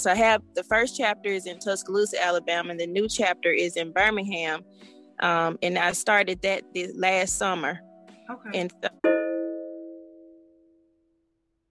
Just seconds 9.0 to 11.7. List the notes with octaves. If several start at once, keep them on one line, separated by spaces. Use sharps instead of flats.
E4 A4 C5 D#5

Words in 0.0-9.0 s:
So I have the first chapter is in Tuscaloosa, Alabama, and the new chapter is in Birmingham. Um, and I started that this last summer. Okay. And